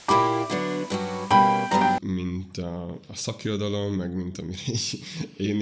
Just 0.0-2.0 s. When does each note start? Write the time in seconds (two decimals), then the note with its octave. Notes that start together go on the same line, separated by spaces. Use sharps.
0.08 A#2 A#3 E4 G4 B5 D6
0.50 D3 F#3 B3 D4
0.90 G2 F#3 C#4 F#4
1.30 B2 G3 A#3 C#4 G5 B5
1.71 G2 F#3 B3 D4 G4 A#5
1.81 G5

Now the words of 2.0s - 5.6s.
mint a, a szakirodalom, meg mint amire én